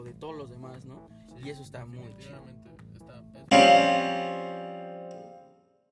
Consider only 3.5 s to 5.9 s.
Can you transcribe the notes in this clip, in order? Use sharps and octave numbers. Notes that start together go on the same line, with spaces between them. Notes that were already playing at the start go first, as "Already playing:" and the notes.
F3 G3 C4 C#4 F4